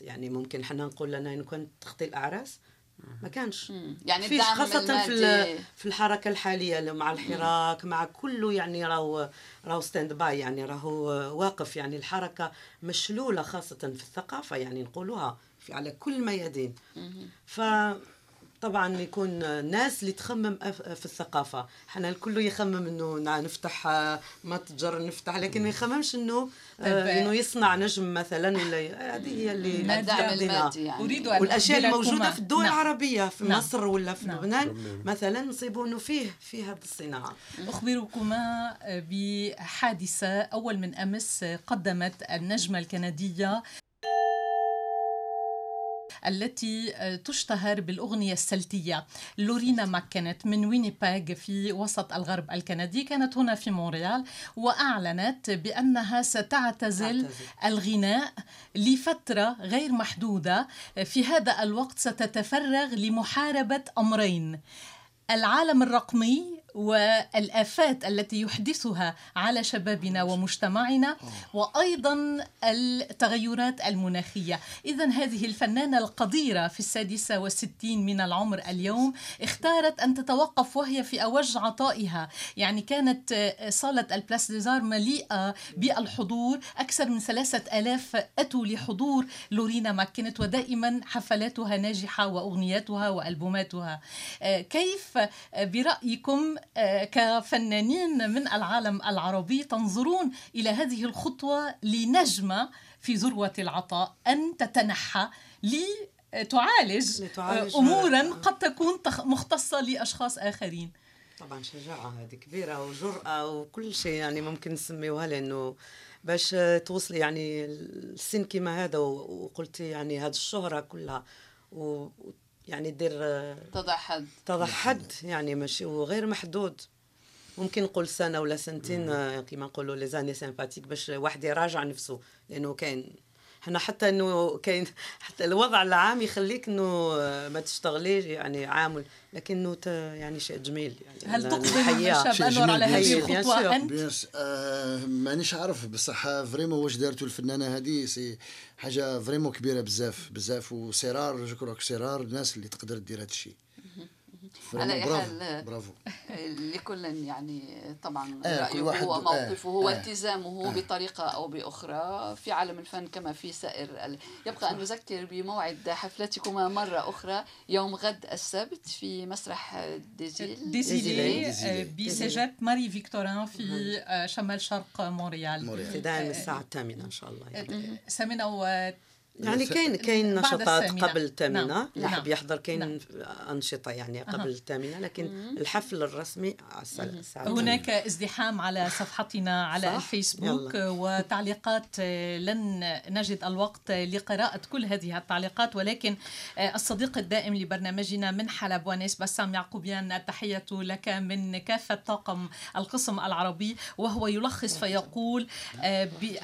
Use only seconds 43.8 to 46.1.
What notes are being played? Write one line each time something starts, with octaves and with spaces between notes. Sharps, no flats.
A4 F5 G5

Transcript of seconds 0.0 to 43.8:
يعني ممكن حنا نقول لنا انه كنت تخطي الأعراس ما كانش. يعني فيش خاصة في في الحركة الحالية مع الحراك مع كله يعني راهو راهو stand-by يعني راهو واقف. يعني الحركة مشلولة خاصة في الثقافة يعني نقولوها في على كل الميادين ف طبعا يكون ناس اللي تخمم في الثقافة. إحنا الكل يخمم إنه نفتح متجر نفتح لكن ما يخممش إنه إنه يصنع نجم مثلا ولا هذه هي اللي الدعم تقدمها. المادي يعني أريد أن والأشياء الموجودة في الدول نعم. العربية في نعم. مصر ولا في نعم. لبنان مثلا نصيبوا إنه فيه في هذه الصناعة أخبركما بحادثة أول من أمس قدمت النجمة الكندية